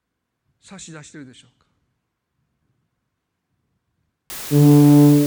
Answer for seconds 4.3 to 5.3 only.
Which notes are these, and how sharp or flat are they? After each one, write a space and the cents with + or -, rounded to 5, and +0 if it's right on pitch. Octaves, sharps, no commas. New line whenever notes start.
D3 -10